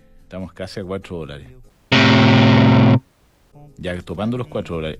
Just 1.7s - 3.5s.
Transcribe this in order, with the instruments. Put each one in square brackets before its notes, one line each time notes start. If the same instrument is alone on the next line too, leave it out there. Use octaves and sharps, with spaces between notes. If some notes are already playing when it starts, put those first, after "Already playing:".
[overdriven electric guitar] A2 C3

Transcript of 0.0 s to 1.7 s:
Estamos casi a 4 dólares.